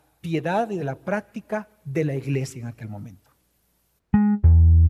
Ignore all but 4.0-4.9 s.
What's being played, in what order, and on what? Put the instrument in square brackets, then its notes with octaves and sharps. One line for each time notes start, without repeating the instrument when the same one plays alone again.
[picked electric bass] G#3
E2